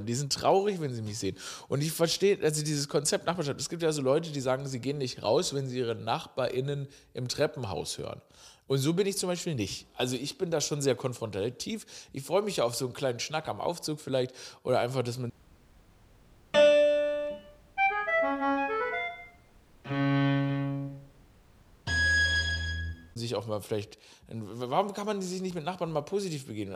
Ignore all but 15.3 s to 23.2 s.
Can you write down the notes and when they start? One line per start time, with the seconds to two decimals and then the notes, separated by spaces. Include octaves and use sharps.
16.54 D4
17.78 G5
17.91 G#4
18.07 E5
18.23 C#4
18.40 C#4
18.57 G#5
18.69 A4
18.80 B4
18.93 F5
19.86 C#3
21.87 E2 G#6